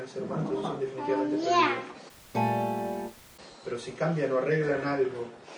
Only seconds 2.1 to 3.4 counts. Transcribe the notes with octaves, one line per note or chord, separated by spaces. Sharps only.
A#2 G3 A3 A4 G#5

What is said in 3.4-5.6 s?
Pero si cambian o arreglan algo